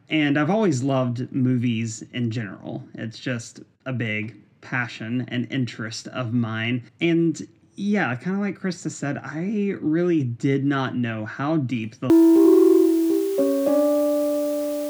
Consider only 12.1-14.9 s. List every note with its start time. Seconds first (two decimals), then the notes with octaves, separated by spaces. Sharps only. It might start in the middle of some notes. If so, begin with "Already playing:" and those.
Already playing: E4
12.36 G4
12.45 F#4
12.54 E4
13.10 G4
13.38 C#4 C#5
13.66 D4 D5